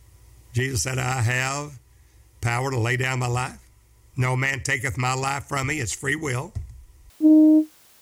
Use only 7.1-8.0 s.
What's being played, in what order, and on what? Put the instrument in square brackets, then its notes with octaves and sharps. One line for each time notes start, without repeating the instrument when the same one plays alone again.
[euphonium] D#4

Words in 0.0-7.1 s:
Jesus said, I have power to lay down my life. No man taketh my life from me. It's free will.